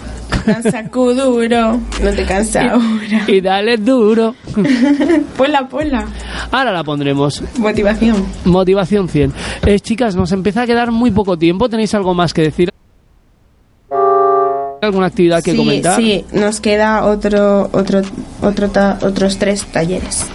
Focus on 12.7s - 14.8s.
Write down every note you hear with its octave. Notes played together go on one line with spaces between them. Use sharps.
C#3 G4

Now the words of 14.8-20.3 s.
¿Alguna actividad que sí, comentar? sí, nos queda otro, otro, otro ta- otros tres talleres.